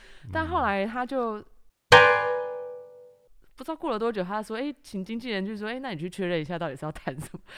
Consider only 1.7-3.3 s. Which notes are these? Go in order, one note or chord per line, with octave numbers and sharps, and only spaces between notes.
B4 D5 G5 G#5 A#5 C6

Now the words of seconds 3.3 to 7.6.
不知道过了多久，他说，哎、欸，请经纪人去说，哎、欸，那你去确认一下，到底是要弹什么？